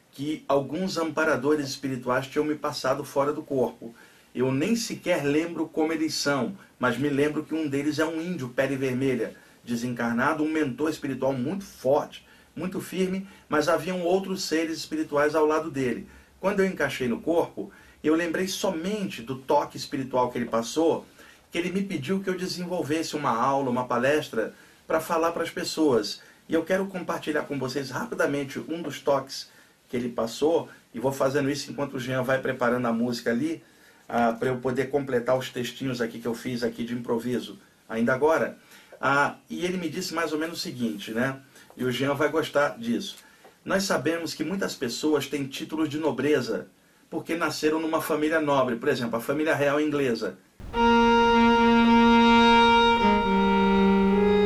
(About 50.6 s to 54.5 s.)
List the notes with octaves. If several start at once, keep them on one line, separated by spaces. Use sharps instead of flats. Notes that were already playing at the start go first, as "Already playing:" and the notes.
A#3 A#4
A#3
A#3
A#4
G#3 A#4
G3
G#4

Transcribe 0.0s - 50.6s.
que alguns amparadores espirituais tinham me passado fora do corpo. Eu nem sequer lembro como eles são, mas me lembro que um deles é um índio pele vermelha, desencarnado, um mentor espiritual muito forte, muito firme, mas haviam outros seres espirituais ao lado dele. Quando eu encaixei no corpo, eu lembrei somente do toque espiritual que ele passou, que ele me pediu que eu desenvolvesse uma aula, uma palestra, para falar para as pessoas. E eu quero compartilhar com vocês rapidamente um dos toques que ele passou, e vou fazendo isso enquanto o Jean vai preparando a música ali, ah, para eu poder completar os textinhos aqui que eu fiz aqui de improviso, ainda agora. Ah, e ele me disse mais ou menos o seguinte, né? E o Jean vai gostar disso. Nós sabemos que muitas pessoas têm títulos de nobreza porque nasceram numa família nobre, por exemplo, a família real inglesa.